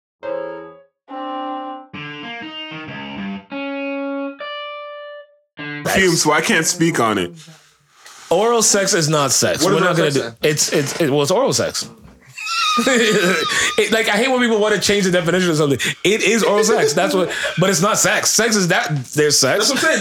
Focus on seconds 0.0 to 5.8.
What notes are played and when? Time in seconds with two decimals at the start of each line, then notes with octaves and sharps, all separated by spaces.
0.23 E2 E4 G#4 A4 C5 C#5 A#5 F6
1.10 C4 D4
1.95 D3
2.23 A#3
2.42 D#4
2.71 D#3
2.88 C#2
3.17 G2
3.52 C#4
4.40 D5
5.59 D3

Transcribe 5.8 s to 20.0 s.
perfumed, so I can't speak on it. Oral sex is not sex. What We're is not gonna do. sex It's it's it, well, it's oral sex. It- like I hate when people want to change the definition of something. It is oral sex. That's what, but it's not sex. Sex is that. There's sex. That's what I'm saying.